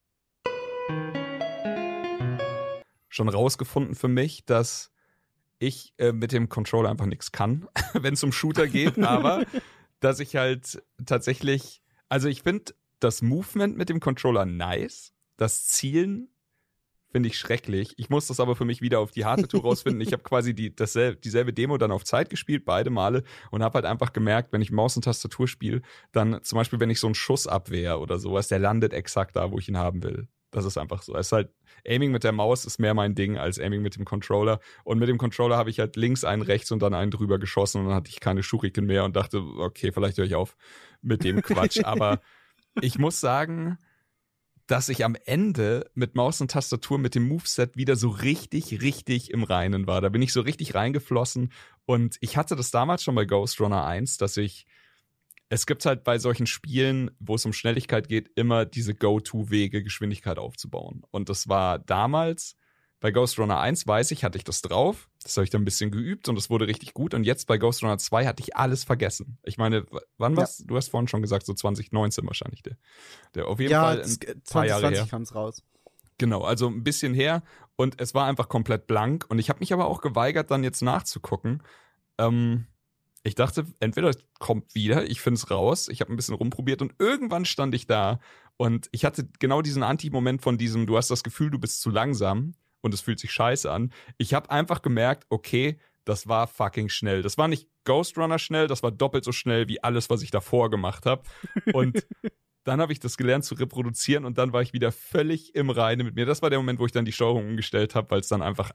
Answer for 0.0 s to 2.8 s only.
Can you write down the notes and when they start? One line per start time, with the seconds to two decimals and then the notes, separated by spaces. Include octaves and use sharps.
0.46 B4
0.89 D#3
1.15 C#4
1.41 E5
1.65 G#3
1.76 F4
2.04 F4
2.20 B2
2.39 C#5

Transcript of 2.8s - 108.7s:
schon rausgefunden für mich, dass ich äh, mit dem Controller einfach nichts kann, wenn es um Shooter geht, aber dass ich halt tatsächlich, also ich finde das Movement mit dem Controller nice, das Zielen finde ich schrecklich. Ich muss das aber für mich wieder auf die harte Tour rausfinden. Ich habe quasi die, dasselbe, dieselbe Demo dann auf Zeit gespielt, beide Male, und habe halt einfach gemerkt, wenn ich Maus und Tastatur spiele, dann zum Beispiel, wenn ich so einen Schuss abwehr oder sowas, der landet exakt da, wo ich ihn haben will. Das ist einfach so. Es ist halt, Aiming mit der Maus ist mehr mein Ding als Aiming mit dem Controller. Und mit dem Controller habe ich halt links einen rechts und dann einen drüber geschossen und dann hatte ich keine Schuriken mehr und dachte, okay, vielleicht höre ich auf mit dem Quatsch. Aber ich muss sagen, dass ich am Ende mit Maus und Tastatur mit dem Moveset wieder so richtig, richtig im Reinen war. Da bin ich so richtig reingeflossen. Und ich hatte das damals schon bei Ghost Runner 1, dass ich, es gibt halt bei solchen Spielen, wo es um Schnelligkeit geht, immer diese Go-To-Wege, Geschwindigkeit aufzubauen. Und das war damals, bei Ghost Runner 1 weiß ich, hatte ich das drauf. Das habe ich dann ein bisschen geübt und es wurde richtig gut. Und jetzt bei Ghost Runner 2 hatte ich alles vergessen. Ich meine, wann Ja. was? Du hast vorhin schon gesagt, so 2019 wahrscheinlich der. Der auf jeden ja, Fall das- ein paar Jahre her. 2020 kam's raus. Genau, also ein bisschen her und es war einfach komplett blank und ich habe mich aber auch geweigert, dann jetzt nachzugucken. Ähm, ich dachte, entweder es kommt wieder, ich finde es raus, ich habe ein bisschen rumprobiert und irgendwann stand ich da und ich hatte genau diesen Anti-Moment von diesem, du hast das Gefühl, du bist zu langsam und es fühlt sich scheiße an. Ich habe einfach gemerkt, okay, das war fucking schnell. Das war nicht Ghost Runner schnell, das war doppelt so schnell wie alles, was ich davor gemacht habe. Und dann habe ich das gelernt zu reproduzieren und dann war ich wieder völlig im Reinen mit mir. Das war der Moment, wo ich dann die Steuerung umgestellt habe, weil es dann einfach